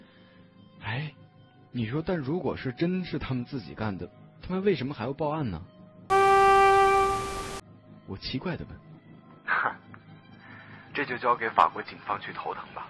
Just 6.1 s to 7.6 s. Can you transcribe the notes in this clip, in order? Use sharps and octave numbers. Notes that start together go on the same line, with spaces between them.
G4